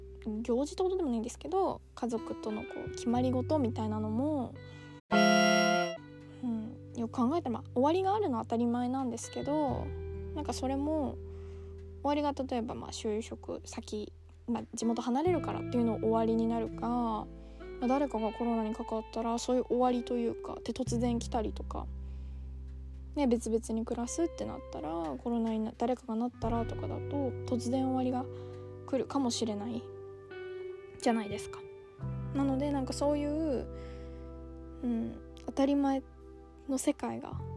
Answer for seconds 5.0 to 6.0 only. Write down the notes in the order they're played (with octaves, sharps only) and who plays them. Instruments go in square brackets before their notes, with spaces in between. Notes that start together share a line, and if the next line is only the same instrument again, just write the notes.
[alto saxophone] F3 [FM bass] G#3 [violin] E5 F7 [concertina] F5